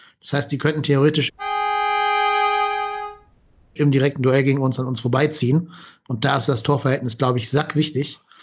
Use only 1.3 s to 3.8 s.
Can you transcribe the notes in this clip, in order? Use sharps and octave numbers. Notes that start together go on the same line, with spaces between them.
G#4 G5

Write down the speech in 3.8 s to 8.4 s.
im direkten Duell gegen uns an uns vorbeiziehen. Und da ist das Torverhältnis, glaube ich, sackwichtig.